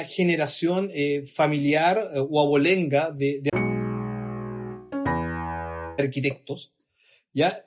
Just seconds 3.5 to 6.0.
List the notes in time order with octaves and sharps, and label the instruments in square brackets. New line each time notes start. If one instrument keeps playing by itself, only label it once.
[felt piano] B1 G#3 C#7
C#4
E2 B5 A#6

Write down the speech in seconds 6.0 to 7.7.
arquitectos, ¿ya?